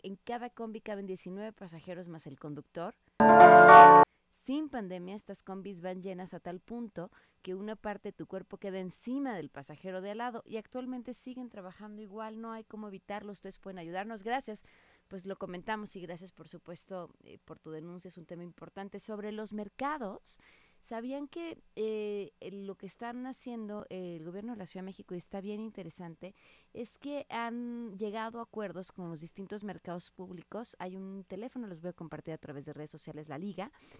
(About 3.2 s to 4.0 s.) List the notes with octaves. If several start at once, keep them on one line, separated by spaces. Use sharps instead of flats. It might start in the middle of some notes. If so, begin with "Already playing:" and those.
Already playing: A2 D3
F4
F3 F4
D4 F#4